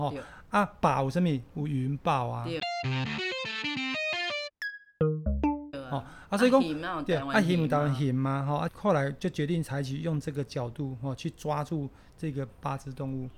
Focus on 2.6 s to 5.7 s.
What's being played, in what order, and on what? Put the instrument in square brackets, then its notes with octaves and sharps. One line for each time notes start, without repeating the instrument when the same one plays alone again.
[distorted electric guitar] F5
C3
D2
F#4
C5
A3
D4
C4
D#5
F4
D5
[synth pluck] G#6
D#3
C#2
D4